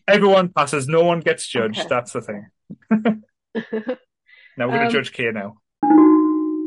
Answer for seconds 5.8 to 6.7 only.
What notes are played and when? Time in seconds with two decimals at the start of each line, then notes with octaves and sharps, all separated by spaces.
5.83 D4
5.90 D#4
5.98 F#4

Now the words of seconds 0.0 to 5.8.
Everyone passes. No one gets judged. Okay. That's the thing. now we're going to um, judge Kay now.